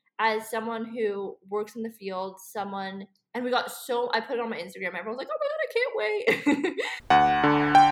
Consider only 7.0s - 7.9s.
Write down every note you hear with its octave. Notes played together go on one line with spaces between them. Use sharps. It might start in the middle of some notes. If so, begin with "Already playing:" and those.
D2 F#5
D3
G5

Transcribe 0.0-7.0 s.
as someone who works in the field, someone and we got so I put it on my Instagram. Everyone's like, "Oh my god, I can't wait!"